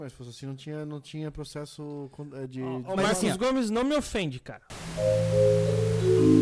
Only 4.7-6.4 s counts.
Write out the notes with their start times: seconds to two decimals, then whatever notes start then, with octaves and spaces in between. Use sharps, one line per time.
4.80 E3
4.97 A2 C5 D#5
5.15 E3
5.31 A2 G#4 C5
5.49 E3
5.66 A2 A4 C#5
5.83 E3
6.00 A2 F#4 A4
6.17 E3 C4 D#4